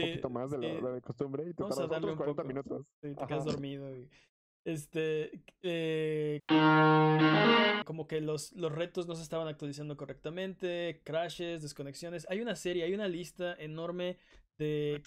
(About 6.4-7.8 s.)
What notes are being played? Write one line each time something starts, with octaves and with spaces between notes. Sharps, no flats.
D#3
D#3
G#3
A#3
G#3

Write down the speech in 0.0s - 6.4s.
poquito más de lo de costumbre y te tardas otros un 40 poco. minutos. Sí, te quedas Ajá. dormido. y- este, eh,